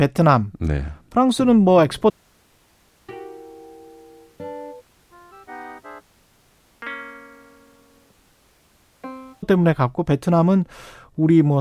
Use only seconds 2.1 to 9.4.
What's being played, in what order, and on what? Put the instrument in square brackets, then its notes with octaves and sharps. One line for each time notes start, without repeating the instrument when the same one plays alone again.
[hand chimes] E4 A#4 G5 [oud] F#4 G4
[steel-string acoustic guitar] D4 [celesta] B4 A5
[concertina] F4
G4 E6
B3 D#4 G4 D#5 F#5
D4 G#4 C5 E5
[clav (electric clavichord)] A#3 C#4
[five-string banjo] C4